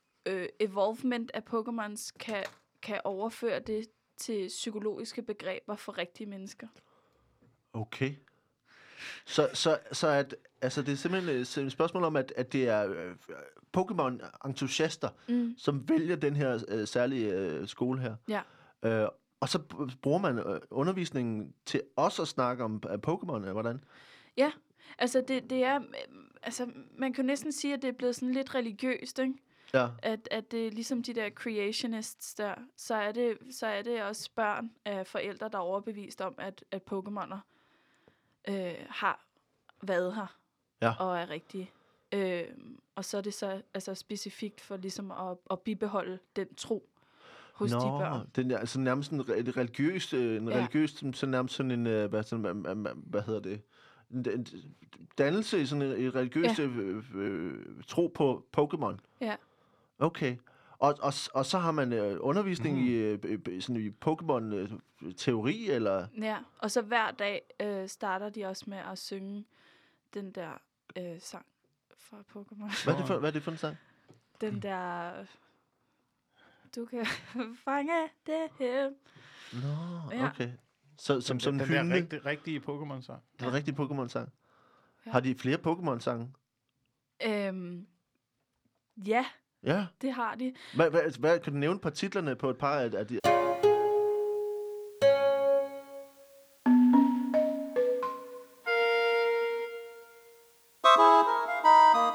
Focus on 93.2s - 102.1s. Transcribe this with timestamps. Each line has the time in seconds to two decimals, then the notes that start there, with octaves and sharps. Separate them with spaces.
93.24 C#3 F4 D5
93.63 G#4
95.02 C#4
96.66 B3
96.93 C#4
97.34 D#5
97.76 B4
98.03 C6
98.67 A#4 F5
100.84 C5 E5 C#6 D#6
100.98 E4 G#4
101.27 A#4
101.48 F5
101.64 D#4 B5
101.94 A#3 D#6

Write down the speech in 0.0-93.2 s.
øh, evolvement af Pokémons, kan, kan overføre det til psykologiske begreber for rigtige mennesker. Okay. Så, så, så at, altså det er simpelthen øh, et spørgsmål om, at, at det er øh, Pokémon-entusiaster, mm. som vælger den her øh, særlige øh, skole her. Ja. Øh, og så bruger man øh, undervisningen til også at snakke om øh, Pokémon, eller hvordan? Ja, altså det, det er, øh, altså man kan næsten sige, at det er blevet sådan lidt religiøst, ikke? Ja. At, at det er ligesom de der creationists der, så er det, så er det også børn af forældre, der er overbevist om, at, at Pokémoner øh, har været her Ja. og er rigtige. Øh, og så er det så altså specifikt for ligesom at, at bibeholde den tro hos de børn. den er altså nærmest en, re- et religiøst, øh, en Ja. religiøs, så nærmest sådan en, øh, hvad, sådan, hvad, hedder det, en, dannelse, sådan en, religiøs ja. øh, øh, tro på Pokémon. Ja. Okay. Og, og, og så har man øh, undervisning mm. i, øh, øh, sådan i Pokémon-teori, eller... ja, og så hver dag øh, starter de også med at synge den der øh, sang fra Pokémon. Hvad er det for, hvad er det for en sang? Den der... Du kan fange det her. Nå, Ja. okay. Så, som, Den, som en den der hymne, rigtig, rigtige Pokémon-sang. den rigtige Pokémon-sang. Ja. Har de flere Pokémon-sange? Øhm, ja, Ja. det har de. Hvad, hvad, hvad, kan du nævne et par titlerne på et par af, af, de,